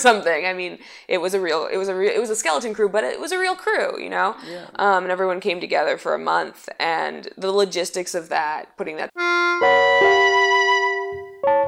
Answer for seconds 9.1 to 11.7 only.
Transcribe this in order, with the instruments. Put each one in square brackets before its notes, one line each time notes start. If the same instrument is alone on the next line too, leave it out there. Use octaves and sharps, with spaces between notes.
[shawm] F4
[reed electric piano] A#4 C#5 F#5 [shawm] B5
[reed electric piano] G4 F5
C#5 A5